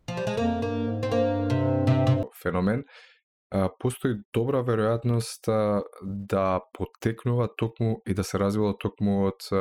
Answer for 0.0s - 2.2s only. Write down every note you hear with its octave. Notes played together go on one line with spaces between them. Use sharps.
F3
G3
G#3
F2 A#3
G2 A#3
G#2
C4
G2 A#3
C3
C3
C3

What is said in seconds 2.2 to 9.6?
феномен постои добра веројатност да потекнува токму и да се развива токму од